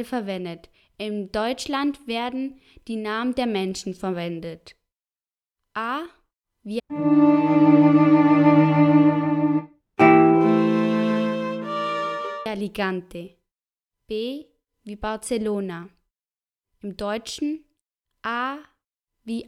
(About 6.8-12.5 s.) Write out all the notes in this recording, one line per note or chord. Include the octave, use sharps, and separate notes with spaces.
D#3 D4
E3 A#3 E4 G4
A3 C5
A#4 D5